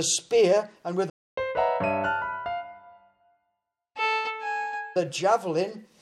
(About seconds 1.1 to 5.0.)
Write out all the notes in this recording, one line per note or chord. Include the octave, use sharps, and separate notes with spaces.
C5
B4 C#5 D#5 E5 F#5 A#5
G2 C#5 E5 D#7
A5 F6 F#6
B5
F5
A4
G#5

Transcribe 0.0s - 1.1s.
spear, and with